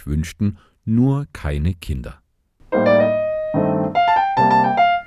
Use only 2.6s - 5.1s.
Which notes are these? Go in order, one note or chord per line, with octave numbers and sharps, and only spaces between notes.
A2 G3 A#3 D#4 C5
D5
D#5
G2 D#3 A3 C4
F5
A5
G5
C3 G3 A#3 A5
A5
G5
F5